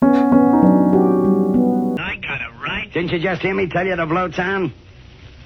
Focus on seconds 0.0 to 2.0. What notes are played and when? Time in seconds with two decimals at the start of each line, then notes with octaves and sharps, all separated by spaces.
0.02 B3 C#4
0.32 B3 C#4
0.53 D#4
0.62 F#3 D4
0.93 F#4 G4
1.24 G3
1.54 B3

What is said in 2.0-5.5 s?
I got a right. Didn't you just hear me tell you to blow town?